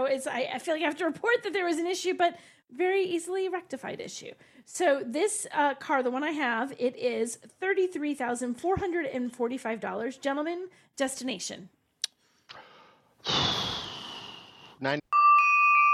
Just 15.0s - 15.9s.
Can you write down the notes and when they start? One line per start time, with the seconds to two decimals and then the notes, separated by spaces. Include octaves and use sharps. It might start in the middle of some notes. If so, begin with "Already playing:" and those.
15.13 D6
15.39 D#7
15.75 D7